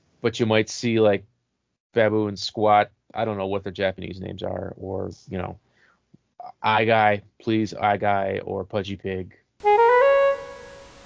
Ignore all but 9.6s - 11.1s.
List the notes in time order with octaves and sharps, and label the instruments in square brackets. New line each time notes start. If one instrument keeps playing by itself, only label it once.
[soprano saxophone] G#4
A#4
B4
C#5